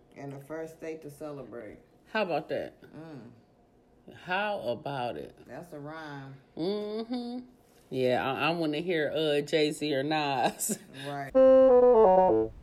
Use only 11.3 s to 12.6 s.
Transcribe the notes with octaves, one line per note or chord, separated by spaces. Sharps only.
C4
B3
B3
A3
F#3
F#3
A2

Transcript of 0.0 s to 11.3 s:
and the first state to celebrate. How about that? Mm, How about it? that's a rhyme. Mm-hmm. Yeah, I, I want to hear uh Jay Z or Nas Right.